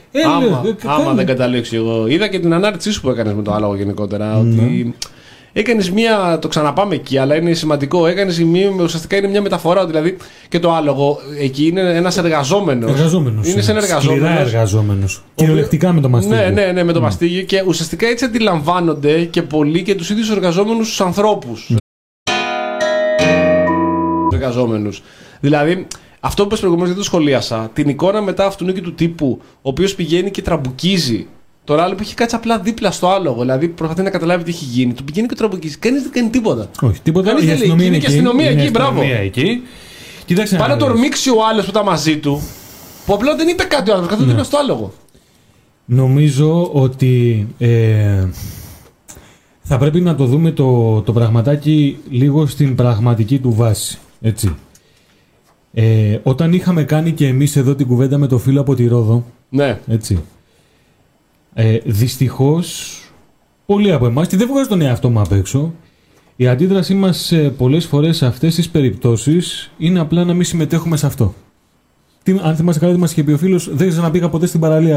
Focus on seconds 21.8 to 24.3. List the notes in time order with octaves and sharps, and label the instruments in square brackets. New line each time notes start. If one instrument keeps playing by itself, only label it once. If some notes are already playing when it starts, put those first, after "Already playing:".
[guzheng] G#3 B3 F4
[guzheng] E4 [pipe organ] D#5
[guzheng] F2 D#3
[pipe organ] E4